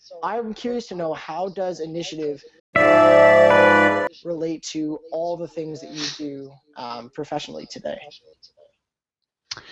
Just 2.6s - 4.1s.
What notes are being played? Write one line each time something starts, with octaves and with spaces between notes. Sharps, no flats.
G#2 F3 D5 E5
B4